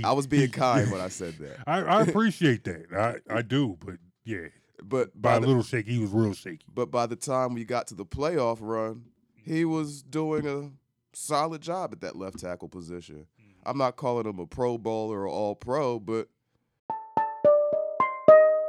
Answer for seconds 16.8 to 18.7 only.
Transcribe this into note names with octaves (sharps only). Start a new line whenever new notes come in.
A5
A5
D5
D#5
C6
D#5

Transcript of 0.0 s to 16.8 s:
I was being kind when I said that, I, I appreciate that. I, I do, but yeah, but by by a the, little shaky, he was real shaky. but by the time we got to the playoff run, he was doing a solid job at that left tackle position. I'm not calling him a Pro Bowler or All Pro, but